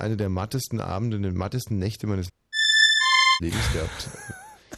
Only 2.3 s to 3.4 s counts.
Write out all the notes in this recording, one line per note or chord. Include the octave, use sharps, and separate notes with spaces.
A6
C6